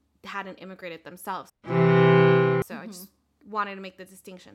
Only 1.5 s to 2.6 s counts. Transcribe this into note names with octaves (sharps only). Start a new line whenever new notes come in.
C3 E3